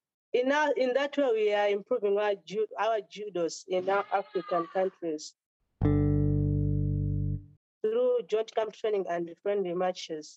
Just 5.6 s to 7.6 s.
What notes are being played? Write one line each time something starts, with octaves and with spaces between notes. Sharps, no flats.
G1 D3